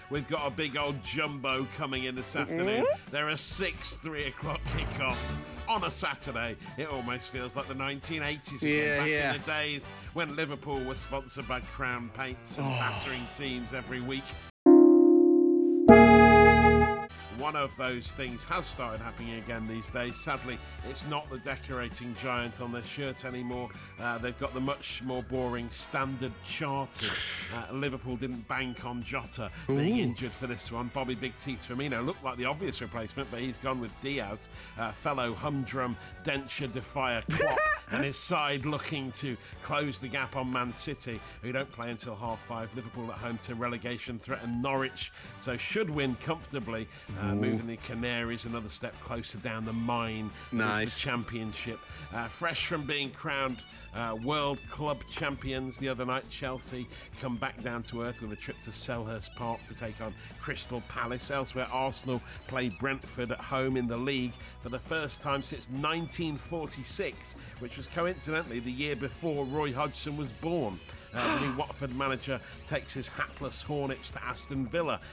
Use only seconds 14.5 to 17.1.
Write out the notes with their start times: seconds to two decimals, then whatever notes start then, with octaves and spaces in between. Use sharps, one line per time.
14.66 C#4 D#4 F4
15.88 D#1 A#3 G#4 E5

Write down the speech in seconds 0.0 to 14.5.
We've got a big old jumbo coming in this afternoon. Mm-hmm. There are six three o'clock kickoffs. On a Saturday, it almost feels like the 1980s again, Yeah, back yeah. in the days when Liverpool was sponsored by Crown Paints and oh. battering teams every week.